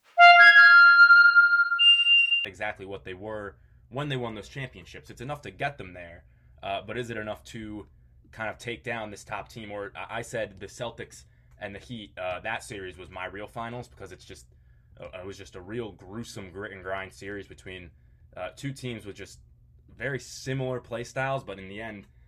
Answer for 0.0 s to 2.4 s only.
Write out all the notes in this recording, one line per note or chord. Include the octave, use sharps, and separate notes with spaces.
F5
G#6
F6
F7